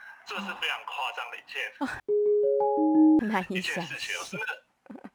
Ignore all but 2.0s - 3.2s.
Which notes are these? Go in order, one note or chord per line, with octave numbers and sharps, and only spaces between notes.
G#4
G#4
C#5
G#5
D#4
D#4